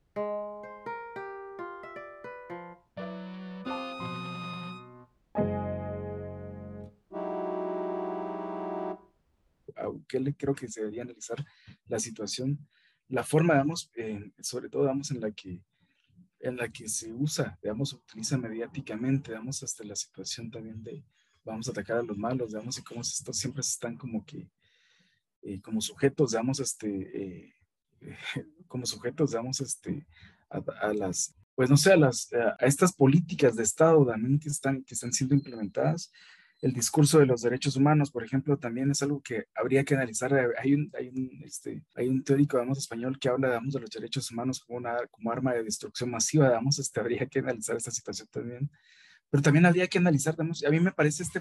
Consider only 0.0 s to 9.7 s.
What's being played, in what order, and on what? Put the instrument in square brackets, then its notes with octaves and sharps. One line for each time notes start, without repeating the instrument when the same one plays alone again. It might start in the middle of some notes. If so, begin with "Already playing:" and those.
[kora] G#3
C5
A#4
G4
F4
E5
D5
B4
F3
[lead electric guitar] F#3 [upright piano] E4 B4 D5
[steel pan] C4 [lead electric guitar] F4 F5 [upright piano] A5 D6 F#6 [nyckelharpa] D#6
[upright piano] B2 C6 [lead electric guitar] F3 F#3
[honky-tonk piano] F#1 G#3 D#5 G#5
[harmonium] F#3 G#3 D#4 E4 F#4 G4